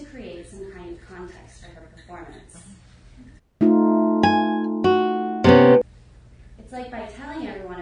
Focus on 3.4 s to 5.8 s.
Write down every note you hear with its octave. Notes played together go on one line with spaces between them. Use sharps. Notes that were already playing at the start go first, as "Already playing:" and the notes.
A3 D#4 F4
G#5
F#4
C3 B3 C#4